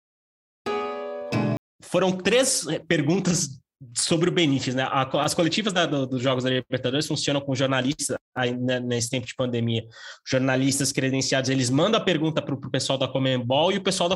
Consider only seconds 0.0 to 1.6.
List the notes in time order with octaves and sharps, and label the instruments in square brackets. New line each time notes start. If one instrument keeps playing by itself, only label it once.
[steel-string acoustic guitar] B3 C#5 D5 [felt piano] G#4
[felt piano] B2 D3 [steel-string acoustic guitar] E3 G#3 A3